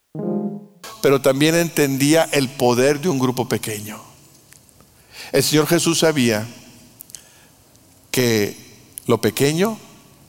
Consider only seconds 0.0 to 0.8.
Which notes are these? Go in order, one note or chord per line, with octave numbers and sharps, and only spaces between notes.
D#3 F3 G3 G#3